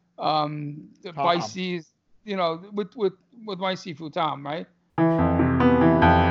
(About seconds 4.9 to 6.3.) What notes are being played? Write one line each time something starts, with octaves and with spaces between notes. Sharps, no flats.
E3
F2
C3
B3
E3
F2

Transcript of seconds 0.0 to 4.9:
um the Tom. Bai you know, with with with my Sifu Tom, right?